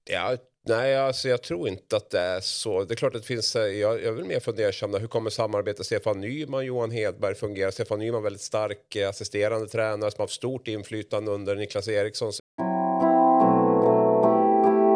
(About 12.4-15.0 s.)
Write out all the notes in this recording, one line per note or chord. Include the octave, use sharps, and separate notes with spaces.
F#3 C4 E4
F#3 C4 E4
B2 F#3 A3
B2 F#3 A3
A3 E4 G4
A3 E4 G4